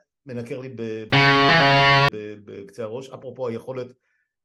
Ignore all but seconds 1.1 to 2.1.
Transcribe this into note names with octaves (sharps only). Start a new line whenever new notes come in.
C#3
E3
C#3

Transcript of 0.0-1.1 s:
מנקר לי